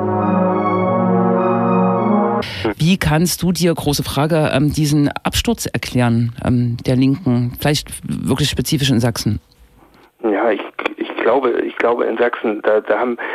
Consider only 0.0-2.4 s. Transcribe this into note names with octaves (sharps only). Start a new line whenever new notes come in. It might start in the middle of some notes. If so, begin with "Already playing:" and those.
Already playing: G#2 F#3
D#6
C#6
A#2 F#3
D#6
D#6
A#2 G#3 C#6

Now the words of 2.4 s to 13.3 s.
Wie kannst du dir, große Frage, ähm, diesen Absturz erklären ähm, der Linken? Vielleicht wirklich spezifisch in Sachsen. Ja, ich, glaube, ich glaube in Sachsen, da, da haben,